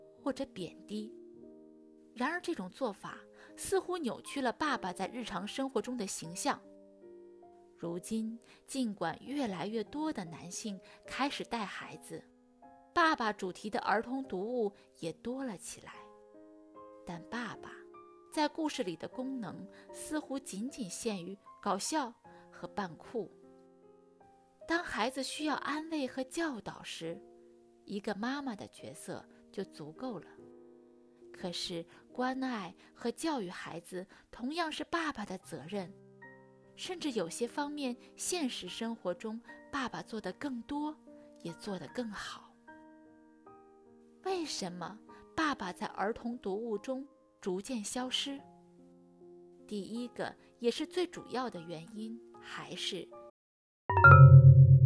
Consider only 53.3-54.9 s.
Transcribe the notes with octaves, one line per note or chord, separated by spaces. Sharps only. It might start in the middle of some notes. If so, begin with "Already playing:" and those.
G2
F#2
C#3
C3